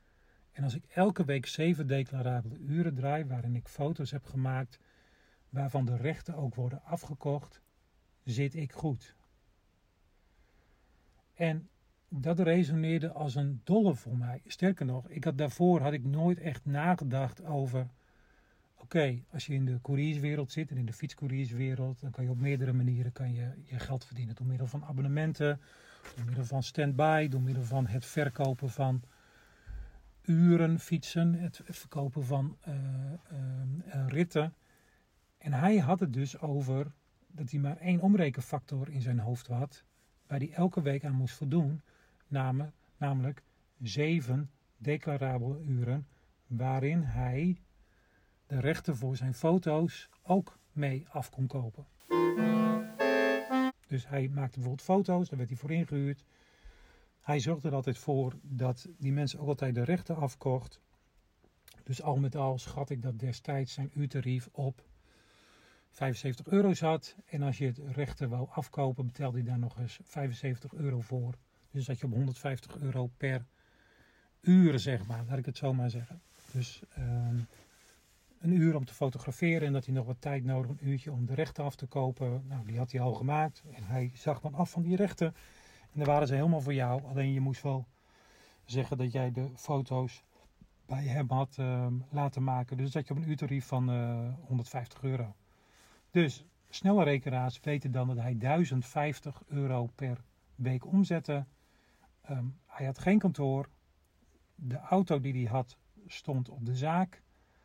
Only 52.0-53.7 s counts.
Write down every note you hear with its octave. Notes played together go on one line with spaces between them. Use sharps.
F#2 E3 D#4 F4
B2 D#3 F3 A3
A3 C4 G#4 C5 C#5 A5
C4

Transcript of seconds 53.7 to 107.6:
Dus hij maakte bijvoorbeeld foto's, daar werd hij voor ingehuurd. Hij zorgde er altijd voor dat die mensen ook altijd de rechten afkocht. Dus al met al schat ik dat destijds zijn uurtarief op 75 euro zat. En als je het rechten wou afkopen, betaalde hij daar nog eens 75 euro voor. Dus dat je op 150 euro per uur, zeg maar, laat ik het zo maar zeggen. Dus uh, een uur om te fotograferen en dat hij nog wat tijd nodig, een uurtje om de rechten af te kopen. Nou, die had hij al gemaakt en hij zag dan af van die rechten. En dan waren ze helemaal voor jou. Alleen je moest wel zeggen dat jij de foto's bij hem had uh, laten maken. Dus dat je op een uurtarief van uh, eh, 150 euro. Dus snelle rekenaars weten dan dat hij 1050 euro per week omzette. Um, hij had geen kantoor. De auto die hij had stond op de zaak.